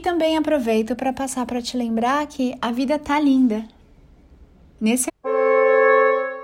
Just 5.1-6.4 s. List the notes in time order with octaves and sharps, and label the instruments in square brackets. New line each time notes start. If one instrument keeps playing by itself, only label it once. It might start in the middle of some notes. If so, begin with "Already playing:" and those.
[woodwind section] C4 A4 C#5